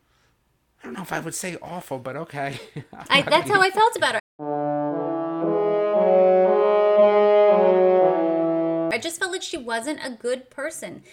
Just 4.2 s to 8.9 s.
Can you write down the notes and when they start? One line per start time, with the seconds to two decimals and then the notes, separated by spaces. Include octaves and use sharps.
4.40 D3
4.92 E3
5.44 G#3
5.96 F#3
6.46 G#3
6.98 G#3
7.50 F#3
8.01 E3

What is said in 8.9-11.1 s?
I just felt like she wasn't a good person.